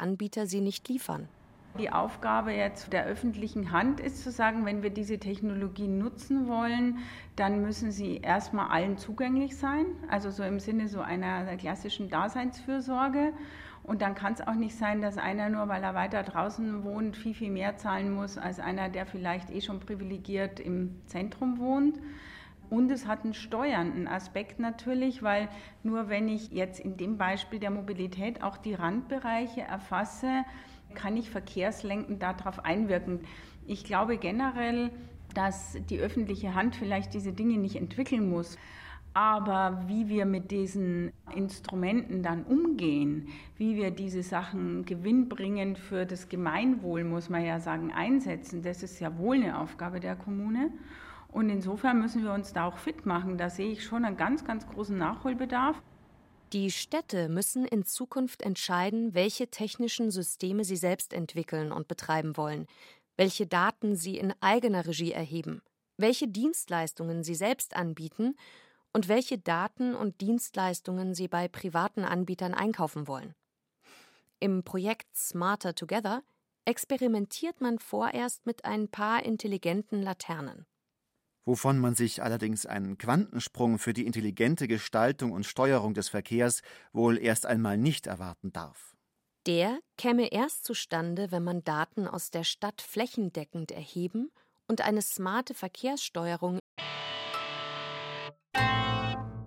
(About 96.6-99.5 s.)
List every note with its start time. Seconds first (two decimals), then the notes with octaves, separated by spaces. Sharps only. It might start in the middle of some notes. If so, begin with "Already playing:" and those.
96.79 D3 E4
97.34 E6
98.55 A#1 A2 C4 F#4 C6